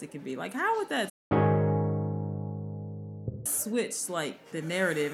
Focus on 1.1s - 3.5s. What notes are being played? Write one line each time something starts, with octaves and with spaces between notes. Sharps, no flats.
G#2 D#3 C#4 F#4 D5 G#5